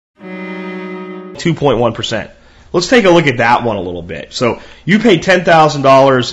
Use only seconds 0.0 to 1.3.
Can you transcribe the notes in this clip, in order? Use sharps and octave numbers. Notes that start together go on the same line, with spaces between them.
F#3 G3 D#4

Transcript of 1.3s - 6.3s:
2.1%. Let's take a look at that one a little bit. So you pay $10,000